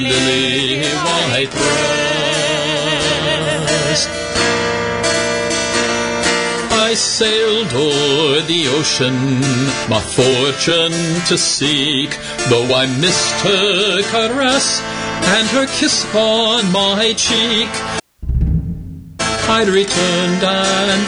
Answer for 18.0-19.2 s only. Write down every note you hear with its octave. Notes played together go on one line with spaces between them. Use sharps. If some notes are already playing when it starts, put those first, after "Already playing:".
G#3
C3
G3
D#3
F2